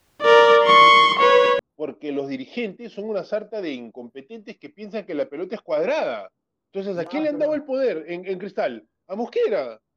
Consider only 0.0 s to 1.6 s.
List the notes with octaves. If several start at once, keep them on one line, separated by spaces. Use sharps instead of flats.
A#4 D5
C6 C#6
B4 C#5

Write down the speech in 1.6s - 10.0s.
porque los dirigentes son una sarta de incompetentes que piensan que la pelota es cuadrada. Entonces, ¿a quién le han pero- dado el poder en, en Cristal? A Mosquera.